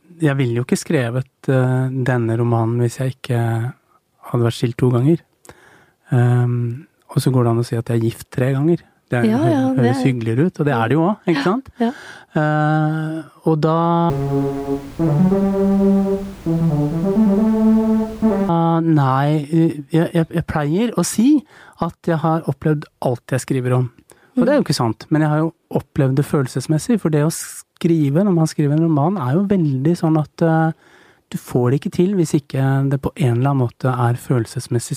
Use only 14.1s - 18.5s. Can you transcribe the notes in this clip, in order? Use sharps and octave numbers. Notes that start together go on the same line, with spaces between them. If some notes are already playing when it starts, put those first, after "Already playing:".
Already playing: C#3
E3
D3
F#3
G3
G3
E3
E3
D3
E3
G3
A3
G3
A3
A3
G3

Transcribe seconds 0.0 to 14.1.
jeg ville jo ikke skrevet øh, denne romanen hvis jeg ikke hadde vært skilt to ganger. Um, og så går det an å si at jeg er gift tre ganger. Det ja, ja, høres hyggeligere ut, og det er det jo òg, ikke sant? Ja, uh, og da